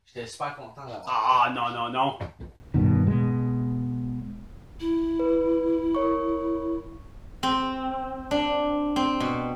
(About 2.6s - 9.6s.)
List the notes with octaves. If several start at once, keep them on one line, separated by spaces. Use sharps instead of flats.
G2 B2 D#3
B2 G#3
E4
B4
A#4 C#5 C#6
C4
D4
C4
B2